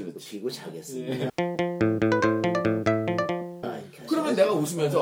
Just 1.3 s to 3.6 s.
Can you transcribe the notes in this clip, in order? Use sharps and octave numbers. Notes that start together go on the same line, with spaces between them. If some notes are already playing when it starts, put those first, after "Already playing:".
F3
F3
A2
A2
B4
A2 C5
F3
D5
A2
A2 E5
F3
D5
F3